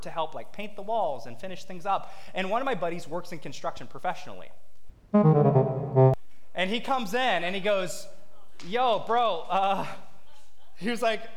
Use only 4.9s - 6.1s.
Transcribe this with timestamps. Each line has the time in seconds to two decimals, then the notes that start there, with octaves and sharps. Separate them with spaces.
5.14 G#3
5.24 D#3
5.34 D3
5.44 C#3
5.55 C3
5.96 C3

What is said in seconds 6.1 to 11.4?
And he comes in and he goes, Yo, bro, uh, He was like,